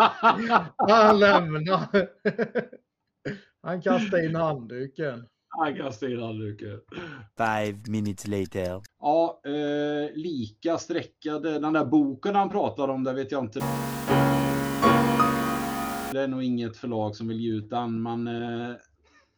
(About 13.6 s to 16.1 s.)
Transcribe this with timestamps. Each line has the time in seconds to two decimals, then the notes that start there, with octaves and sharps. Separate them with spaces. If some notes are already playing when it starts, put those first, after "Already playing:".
Already playing: C#2 C#3 A#3 C#4
14.08 C#2 C#3 A#3 C#4
14.82 C#2 C#3 A#3 C#4 C#6
15.20 D#6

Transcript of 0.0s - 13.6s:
han lämnar. han kastar in handduken. Han kastar in handduken. Five minutes later. Ja, eh, lika streckade. Den där boken han pratar om, det vet jag inte.